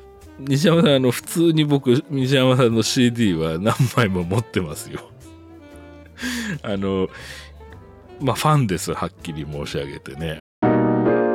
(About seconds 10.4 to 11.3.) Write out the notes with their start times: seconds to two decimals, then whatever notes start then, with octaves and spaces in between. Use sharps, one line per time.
10.62 B2 G3 A#3 D#4 F#4
11.05 A#3 D4 F4 G#4 C5